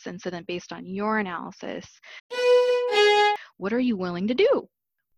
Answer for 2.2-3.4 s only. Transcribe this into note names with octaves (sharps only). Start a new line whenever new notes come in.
B4
G#4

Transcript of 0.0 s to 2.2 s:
And so then, based on your analysis,